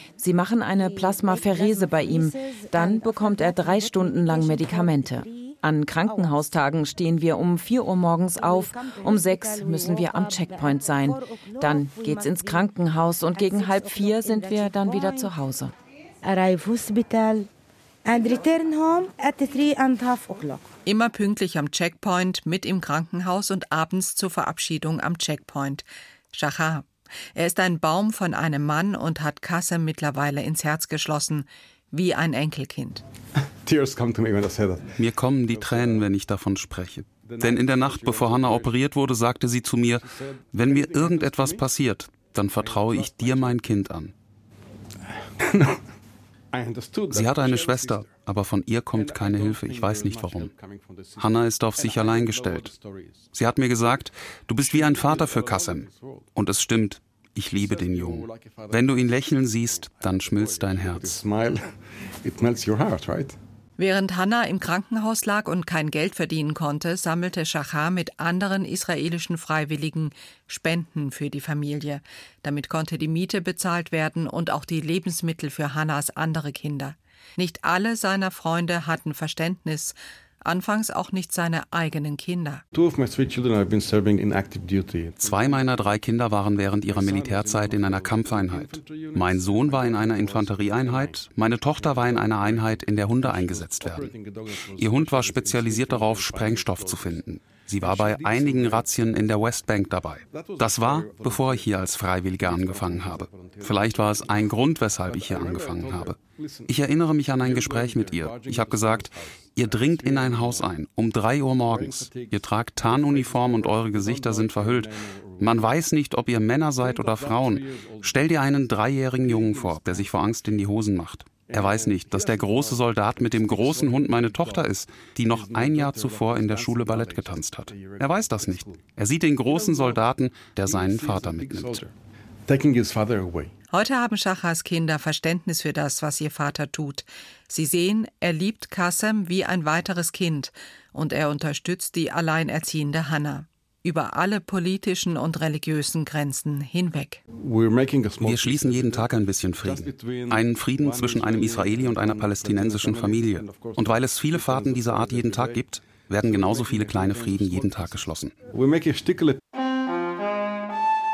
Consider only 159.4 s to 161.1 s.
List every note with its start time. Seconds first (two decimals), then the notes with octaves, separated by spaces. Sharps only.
159.55 C4
159.90 F3
160.21 G#3
160.71 A5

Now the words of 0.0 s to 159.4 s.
Sie machen eine Plasmapherese bei ihm. Dann bekommt er drei Stunden lang Medikamente. An Krankenhaustagen stehen wir um 4 Uhr morgens auf, um 6 müssen wir am Checkpoint sein. Dann geht's ins Krankenhaus und gegen halb vier sind wir dann wieder zu Hause. And return home at three and half o'clock. Immer pünktlich am Checkpoint, mit im Krankenhaus und abends zur Verabschiedung am Checkpoint. Shachar. Er ist ein Baum von einem Mann und hat Kassem mittlerweile ins Herz geschlossen, wie ein Enkelkind. Mir kommen die Tränen, wenn ich davon spreche. Denn in der Nacht, bevor Hannah operiert wurde, sagte sie zu mir, wenn mir irgendetwas passiert, dann vertraue ich dir mein Kind an. Sie hat eine Schwester, aber von ihr kommt keine Hilfe. Ich weiß nicht warum. Hannah ist auf sich allein gestellt. Sie hat mir gesagt, du bist wie ein Vater für Kassem. Und es stimmt, ich liebe den Jungen. Wenn du ihn lächeln siehst, dann schmilzt dein Herz. Während Hanna im Krankenhaus lag und kein Geld verdienen konnte, sammelte Shachar mit anderen israelischen Freiwilligen Spenden für die Familie. Damit konnte die Miete bezahlt werden und auch die Lebensmittel für Hannas andere Kinder. Nicht alle seiner Freunde hatten Verständnis, anfangs auch nicht seine eigenen Kinder. Zwei meiner drei Kinder waren während ihrer Militärzeit in einer Kampfeinheit. Mein Sohn war in einer Infanterieeinheit, meine Tochter war in einer Einheit, in der Hunde eingesetzt werden. Ihr Hund war spezialisiert darauf, Sprengstoff zu finden. Sie war bei einigen Razzien in der Westbank dabei. Das war, bevor ich hier als Freiwilliger angefangen habe. Vielleicht war es ein Grund, weshalb ich hier angefangen habe. Ich erinnere mich an ein Gespräch mit ihr. Ich habe gesagt, ihr dringt in ein Haus ein, um drei Uhr morgens. Ihr tragt Tarnuniform und eure Gesichter sind verhüllt. Man weiß nicht, ob ihr Männer seid oder Frauen. Stell dir einen dreijährigen Jungen vor, der sich vor Angst in die Hosen macht. Er weiß nicht, dass der große Soldat mit dem großen Hund meine Tochter ist, die noch ein Jahr zuvor in der Schule Ballett getanzt hat. Er weiß das nicht. Er sieht den großen Soldaten, der seinen Vater mitnimmt. Heute haben Schachas Kinder Verständnis für das, was ihr Vater tut. Sie sehen, er liebt Kassem wie ein weiteres Kind und er unterstützt die alleinerziehende Hannah über alle politischen und religiösen Grenzen hinweg. Wir schließen jeden Tag ein bisschen Frieden. Einen Frieden zwischen einem Israeli und einer palästinensischen Familie. Und weil es viele Fahrten dieser Art jeden Tag gibt, werden genauso viele kleine Frieden jeden Tag geschlossen.